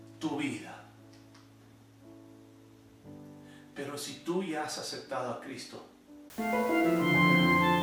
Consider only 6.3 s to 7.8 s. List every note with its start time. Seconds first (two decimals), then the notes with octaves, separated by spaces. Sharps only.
6.38 A3 F5
6.53 B4
6.69 E4 F5
6.84 F3 E5
6.99 D3 C6
7.14 F2
7.30 C4
7.44 F3
7.61 A5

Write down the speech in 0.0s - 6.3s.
tu vida. Pero si tú ya has aceptado a Cristo